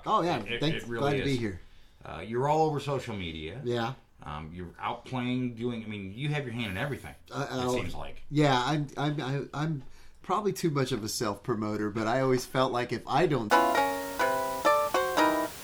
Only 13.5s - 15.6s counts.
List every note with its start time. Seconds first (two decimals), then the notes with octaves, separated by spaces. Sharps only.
13.51 B3 C#4 E4 F4
13.75 C#4 A#4
14.19 C3 B4
14.65 A4 D5
14.94 F#4 C5
15.17 E3 G3 D#4 A#4